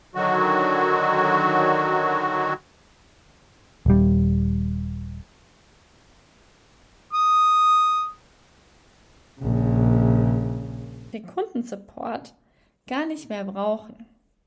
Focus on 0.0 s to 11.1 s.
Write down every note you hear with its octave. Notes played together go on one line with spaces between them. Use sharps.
D3 D#3 F#3 F#4
D#1 G3
D#6
A#1 C#3